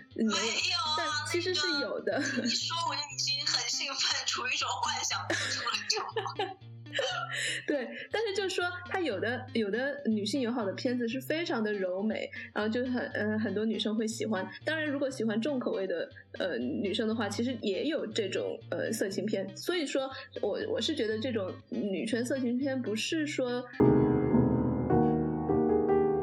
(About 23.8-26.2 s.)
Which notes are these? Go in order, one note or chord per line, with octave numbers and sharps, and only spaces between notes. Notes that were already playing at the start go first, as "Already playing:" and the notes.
Already playing: E1 D2 C3 D#3 G#4
E1 D2 C3 D#3
D#2 D#3 F#4
D#2 D#3 G4
G#4
G4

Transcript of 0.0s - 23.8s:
没有啊，但其实是那个有的。你说我就已经很兴奋，处于一种幻想？对，但是就是说，它有的有的女性友好的片子是非常的柔美，然后就很呃很多女生会喜欢。当然，如果喜欢重口味的呃女生的话，其实也有这种呃色情片。所以说我我是觉得这种女权色情片不是说